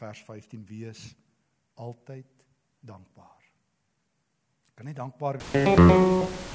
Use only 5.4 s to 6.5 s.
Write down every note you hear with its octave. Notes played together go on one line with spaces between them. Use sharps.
C#3
G3
F2
F#3